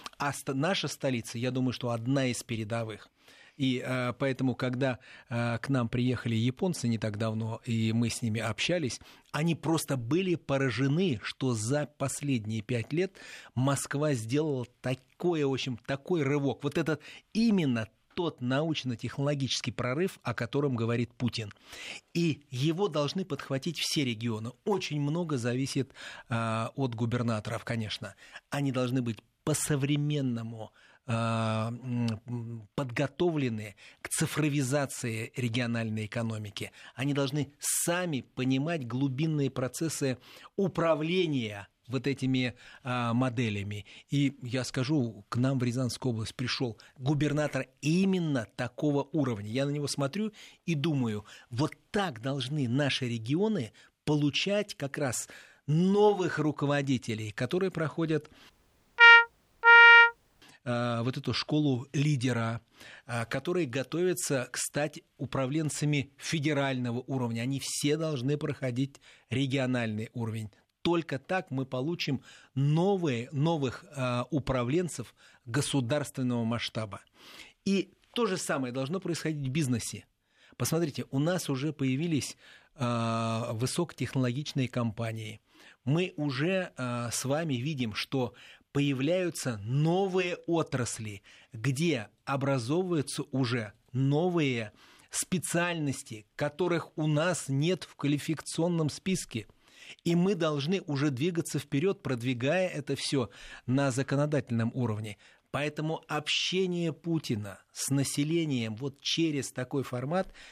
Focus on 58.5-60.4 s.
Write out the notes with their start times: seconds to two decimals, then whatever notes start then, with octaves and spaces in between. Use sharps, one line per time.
59.00 A#4
59.65 A#4